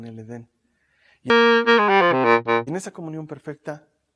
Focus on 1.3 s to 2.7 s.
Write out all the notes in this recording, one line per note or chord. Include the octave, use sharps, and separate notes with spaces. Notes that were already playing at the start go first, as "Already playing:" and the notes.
Already playing: A#3
A#3
G#3
G3
F3
C3
A#2
A#2